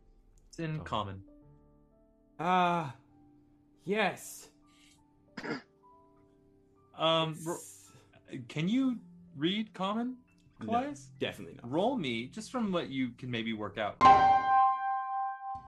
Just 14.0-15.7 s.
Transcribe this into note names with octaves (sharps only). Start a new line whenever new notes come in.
G5 C6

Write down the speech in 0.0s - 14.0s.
It's in common. Ah, yes. Um, ro- can you read common, Claudius? definitely not. Roll me just from what you can maybe work out.